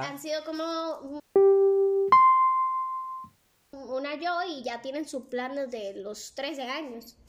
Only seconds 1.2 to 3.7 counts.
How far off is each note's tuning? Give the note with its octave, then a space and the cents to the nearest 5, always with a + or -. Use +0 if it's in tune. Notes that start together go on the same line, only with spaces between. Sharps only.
G4 +0
C6 -5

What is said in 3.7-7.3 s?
una yo y ya tienen su plan desde los 13 años.